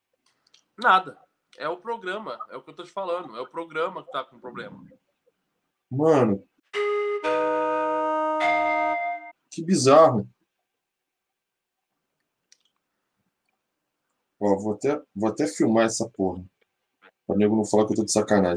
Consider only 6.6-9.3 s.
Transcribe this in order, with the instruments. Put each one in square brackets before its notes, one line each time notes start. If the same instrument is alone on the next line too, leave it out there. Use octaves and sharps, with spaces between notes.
[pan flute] G#4
[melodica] D#4 [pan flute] B4
[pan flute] F5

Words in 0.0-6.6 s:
Nada. É o programa, é o que eu tô te falando. É o programa que tá com problema. Mano,